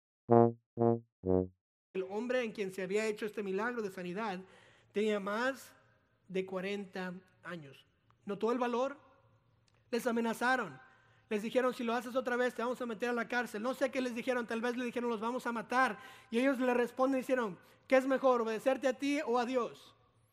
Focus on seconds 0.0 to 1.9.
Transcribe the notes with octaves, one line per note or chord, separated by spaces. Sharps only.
A#2
A#2
F#2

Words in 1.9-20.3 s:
el hombre en quien se había hecho este milagro de sanidad tenía más de 40 años. ¿Notó el valor? Les amenazaron les dijeron, si lo haces otra vez, te vamos a meter a la cárcel. No sé qué les dijeron, tal vez le dijeron, los vamos a matar. Y ellos le responden y dijeron, ¿qué es mejor, obedecerte a ti o a Dios?